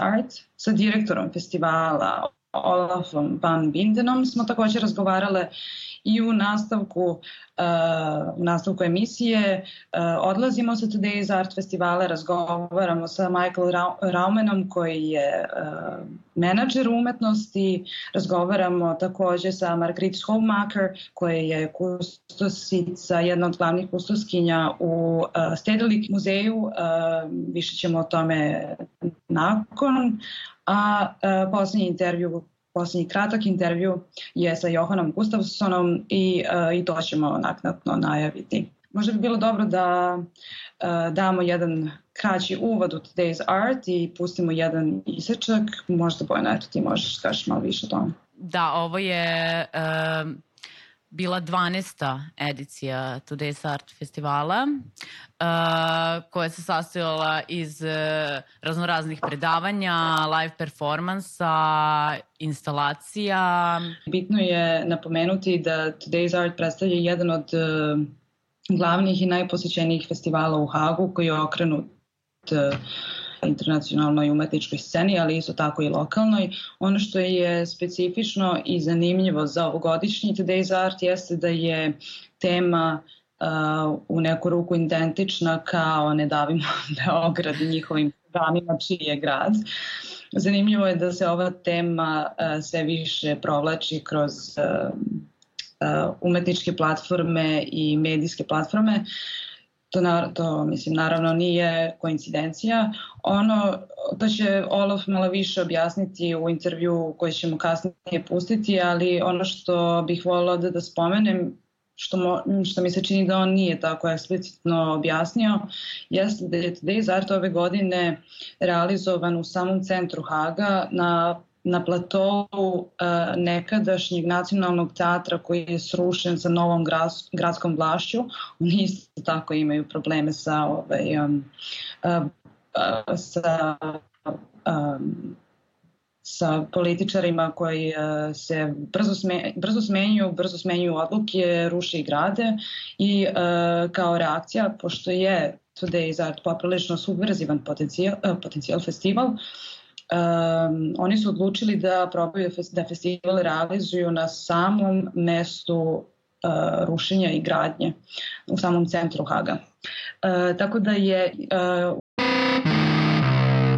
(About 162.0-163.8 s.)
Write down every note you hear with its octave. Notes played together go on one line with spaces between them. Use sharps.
C4 B4
D#3 A3
C2